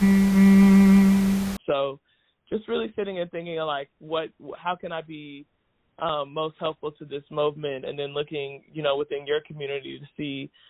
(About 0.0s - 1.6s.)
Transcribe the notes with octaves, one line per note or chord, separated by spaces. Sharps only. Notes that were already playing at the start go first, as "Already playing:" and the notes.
Already playing: G3
G3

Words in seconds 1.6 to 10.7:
So, just really sitting and thinking of like, what, how can I be um, most helpful to this movement, and then looking, you know, within your community to see